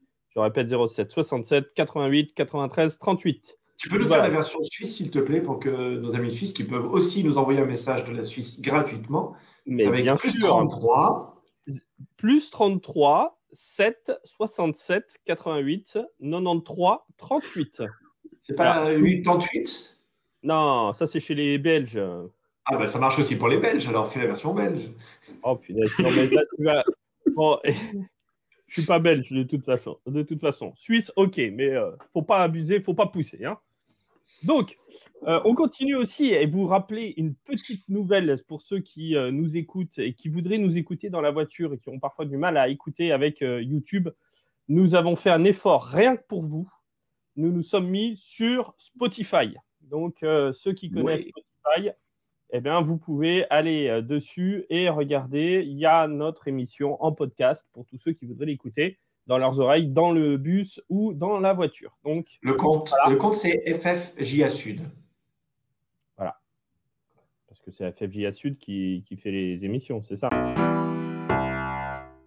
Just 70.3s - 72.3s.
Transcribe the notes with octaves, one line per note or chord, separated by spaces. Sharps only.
B1
E3 G3 B3
C2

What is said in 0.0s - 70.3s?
Je répète 07 67 88 93 38. Tu peux nous Voilà. faire la version suisse, s'il te plaît, pour que nos amis suisses qui peuvent aussi nous envoyer un message de la Suisse gratuitement. Mais avec bien plus sûr, 33. plus 33 7 67 88 93 38. C'est pas 88 Non, ça c'est chez les Belges. Ah, bah ça marche aussi pour les Belges, alors fais la version belge. Oh punaise, non, mais là, tu vas- Bon, je suis pas belge de toute façon. De toute façon. Suisse, ok, mais euh, faut pas abuser, faut pas pousser. Hein. Donc, euh, on continue aussi et vous rappeler une petite nouvelle pour ceux qui euh, nous écoutent et qui voudraient nous écouter dans la voiture et qui ont parfois du mal à écouter avec euh, YouTube. Nous avons fait un effort rien que pour vous. Nous nous sommes mis sur Spotify. Donc, ceux qui connaissent. Spotify, eh bien, vous pouvez aller euh, dessus et regarder. Il y a notre émission en podcast pour tous ceux qui voudraient l'écouter dans leurs oreilles, dans le bus ou dans la voiture. Donc, Le compte, Voilà. le compte c'est FFJA Sud. parce que c'est FFJA Sud qui, qui fait les émissions, c'est ça.